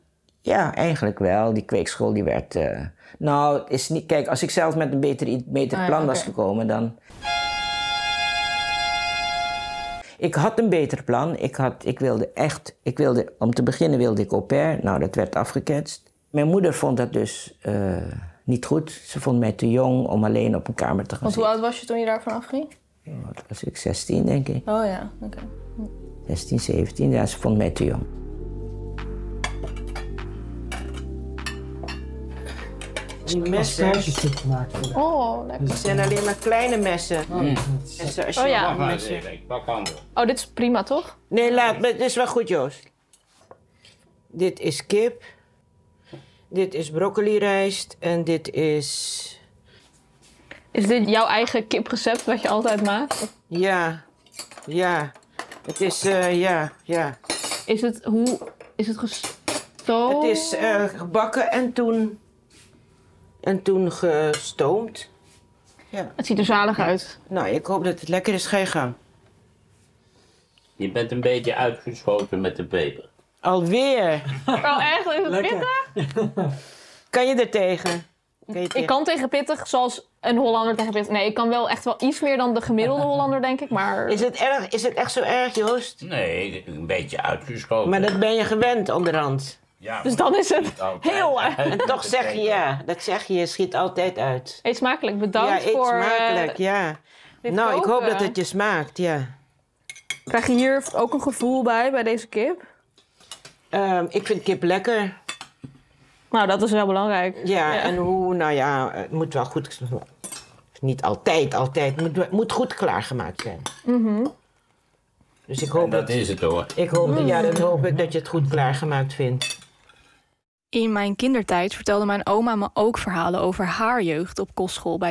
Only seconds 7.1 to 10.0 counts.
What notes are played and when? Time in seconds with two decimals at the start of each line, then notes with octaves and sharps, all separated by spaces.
7.23 F5 G#5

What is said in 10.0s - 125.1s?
Ik had een beter plan. Ik, had, ik wilde echt. Ik wilde, om te beginnen wilde ik au pair. Nou, dat werd afgeketst. Mijn moeder vond dat dus eh, niet goed. Ze vond mij te jong om alleen op een kamer te gaan Want hoe oud was je toen je daarvan afging? Wat was ik? 16, denk ik. Oh ja, oké. 16, 17. Ja, ze vond mij te jong. Die messen gemaakt voor de... Oh, lekker. die zijn alleen maar kleine messen. En zoals je Oh ja. Messen-. Oh, dit is prima, toch? Nee, laat, het is wel goed, Joost. Dit is kip. Dit is broccolirijst. En dit is... Is dit jouw eigen kiprecept wat je altijd maakt? Ja, ja. Het is, eh, ja, ja. Is het, hoe, is het gestoomd? Het is eh, gebakken en toen... En toen gestoomd. Ja. Het ziet er zalig uit. Nou, ik hoop dat het lekker is. Ga je gang. Je bent een beetje uitgeschoten met de peper. Alweer. Oh, echt? Is het pittig? Kan je er tegen? Kan je Ik kan tegen pittig zoals een Hollander tegen pittig. Nee, ik kan wel echt wel iets meer dan de gemiddelde Hollander, denk ik. Maar Is het, erg, is het echt zo erg, Joost? Nee, een beetje uitgeschoten. Maar dat ben je gewend onderhand. Ja, Dus dan is het heel. En toch zeg je ja. Dat zeg je, je schiet altijd uit. Eet smakelijk. Bedankt ja, eet voor... eh, smakelijk, ja. Nou, ik hoop dat het je smaakt, ja. Krijg je hier ook een gevoel bij, bij deze kip? Ehm, ik vind kip lekker. Nou, dat is wel belangrijk. Ja, en hoe, nou ja, het moet wel goed... Niet altijd, altijd. Het moet, moet goed klaargemaakt zijn. Dus ik En hoop, dat dat, is het hoor. ik hoop, ja, dan hoop ik dat je het goed klaargemaakt vindt. In mijn kindertijd vertelde mijn oma me ook verhalen over haar jeugd op kostschool bij